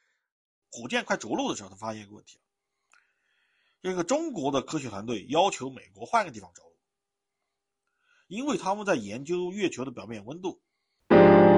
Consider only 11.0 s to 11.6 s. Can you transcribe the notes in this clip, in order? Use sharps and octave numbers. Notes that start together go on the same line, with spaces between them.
G#2 F3 G#3 D4 G4